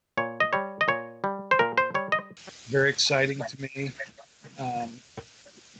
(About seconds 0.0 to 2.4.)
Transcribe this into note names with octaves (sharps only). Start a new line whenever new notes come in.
A#2 C#5
D#5
G3 C#5
D#5
A#2 C#5
G3
C5
A#2 A#4
C5
G3 C#5
D#5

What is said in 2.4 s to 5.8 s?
very exciting to me. Um,